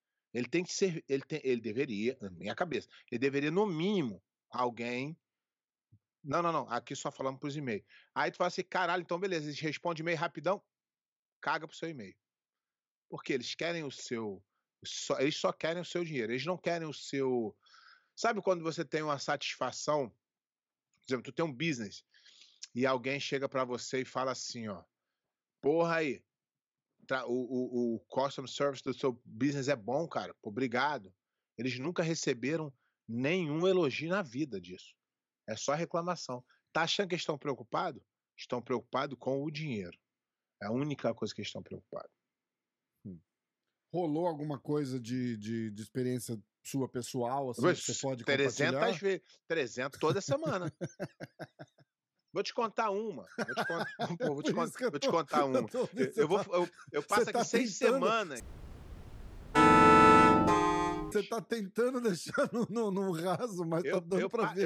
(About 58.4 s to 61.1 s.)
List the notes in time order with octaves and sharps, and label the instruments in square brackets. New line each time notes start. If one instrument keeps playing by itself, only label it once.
[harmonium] F2 A2 [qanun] D#3 D#4 [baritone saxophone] B3 [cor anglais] A4
[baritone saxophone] F3 [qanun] G#4 C5 G5